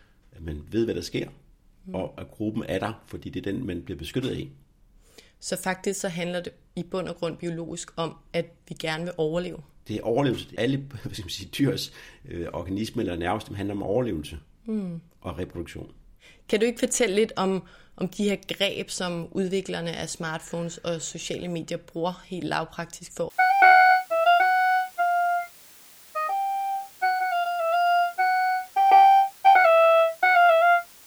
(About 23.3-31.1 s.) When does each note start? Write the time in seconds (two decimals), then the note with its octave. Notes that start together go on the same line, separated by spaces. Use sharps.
23.39 F#5
23.50 G5
23.62 F#5
24.11 E5
24.26 F5
24.40 F#5
24.99 F5
26.15 D#5
26.29 G5
27.02 F#5
27.21 F#5
27.31 F5
27.45 F5
27.60 E5
27.73 F5
28.18 F#5
28.76 G5
28.91 G5
29.45 G5
29.55 F#5
29.65 E5
30.23 F#5
30.36 F5
30.49 E5
30.62 F5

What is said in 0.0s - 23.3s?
at man ved, hvad der sker, mm. og at gruppen er der, fordi det er den, man bliver beskyttet af. Så faktisk så handler det i bund og grund biologisk om, at vi gerne vil overleve. Det er overlevelse. Alle hvad skal man sige, dyrs øh, organisme eller nervesystem handler om overlevelse mm. og reproduktion. Kan du ikke fortælle lidt om, om de her greb, som udviklerne af smartphones og sociale medier bruger helt lavpraktisk for